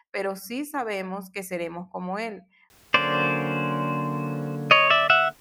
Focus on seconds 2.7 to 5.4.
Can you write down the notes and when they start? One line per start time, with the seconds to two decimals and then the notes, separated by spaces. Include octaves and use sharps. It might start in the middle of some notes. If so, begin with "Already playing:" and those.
2.94 D3 F#3 A#3 C#4 C5 D5
4.71 C#5 D#5
4.90 D5 E5
5.10 E5 F#5